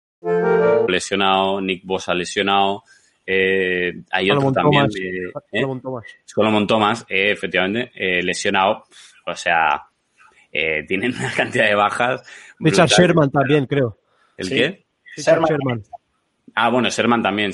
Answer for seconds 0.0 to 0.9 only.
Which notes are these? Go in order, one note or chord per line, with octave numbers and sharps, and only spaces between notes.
F3 F4 A4
A3 G4 A#4
A#2 A#4 D5